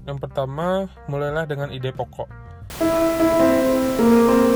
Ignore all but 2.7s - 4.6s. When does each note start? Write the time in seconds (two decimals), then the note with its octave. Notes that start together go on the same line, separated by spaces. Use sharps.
2.81 E4
3.20 E4
3.40 C4
3.99 A#3
4.28 C4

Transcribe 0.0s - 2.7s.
Yang pertama, mulailah dengan ide pokok.